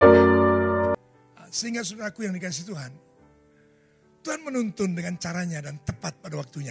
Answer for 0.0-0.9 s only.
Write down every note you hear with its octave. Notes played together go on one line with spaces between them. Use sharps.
F#2 F#3 A3 A#4 D5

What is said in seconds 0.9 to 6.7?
Ah, sehingga saudaraku yang dikasih Tuhan. Tuhan menuntun dengan caranya dan tepat pada waktunya.